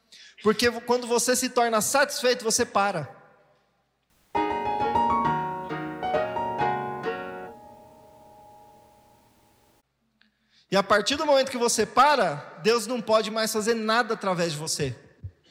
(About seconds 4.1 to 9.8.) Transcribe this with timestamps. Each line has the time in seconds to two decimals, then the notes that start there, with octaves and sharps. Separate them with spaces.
4.35 F#3 D#4 G#4 A#5
4.50 A#5
4.65 G#5
4.80 F#3 C#4 A#4 G#5
4.95 A#5
5.10 C#6
5.25 D#3 F#3 C#4 A#5
5.69 D#3 F#3 A#3 D#4 A#4
6.03 F#5
6.13 A#2 F#3 C#4 F#4 A#4 D#5
6.36 A#5
6.58 C#3 G#3 F#4 A#4 G#5
7.03 F#3 C#4 A#4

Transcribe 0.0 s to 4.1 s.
Porque quando você se torna satisfeito, você para.